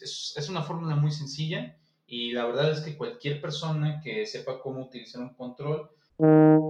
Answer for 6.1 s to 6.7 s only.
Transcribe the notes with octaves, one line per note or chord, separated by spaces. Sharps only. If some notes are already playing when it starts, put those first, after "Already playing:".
D#3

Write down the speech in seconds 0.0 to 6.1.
Es, es una fórmula muy sencilla y la verdad es que cualquier persona que sepa cómo utilizar un control